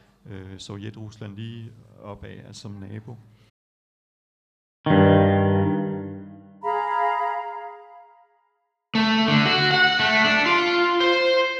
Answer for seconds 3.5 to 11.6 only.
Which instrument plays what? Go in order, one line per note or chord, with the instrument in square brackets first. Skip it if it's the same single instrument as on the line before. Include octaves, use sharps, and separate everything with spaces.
[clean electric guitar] G2 D#3
[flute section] G#4 F5 A#5 B5
[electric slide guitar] A3
D3
F#4
F#5
A3
D4
F4
C5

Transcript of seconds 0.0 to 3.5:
øh, Sovjet-Rusland lige opad altså som nabo.